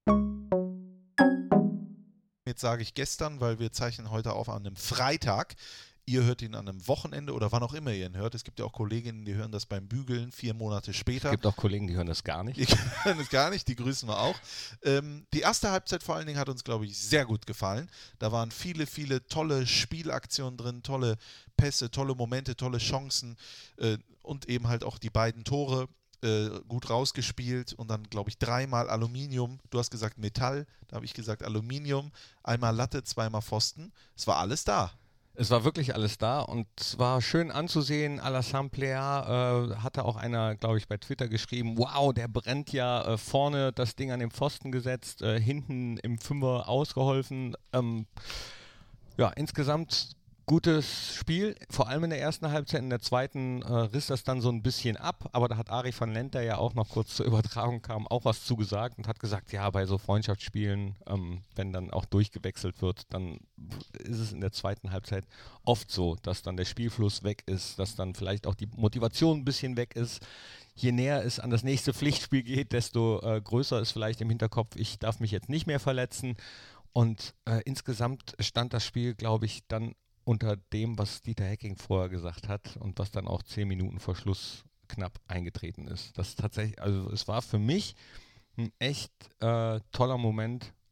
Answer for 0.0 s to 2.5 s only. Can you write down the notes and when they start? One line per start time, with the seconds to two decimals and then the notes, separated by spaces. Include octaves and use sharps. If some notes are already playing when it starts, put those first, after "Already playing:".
0.07 C#2 G#3 C#6
0.52 F#3
1.18 F#3 C4 C#4 G#6
1.52 E3 G3 G#3 B3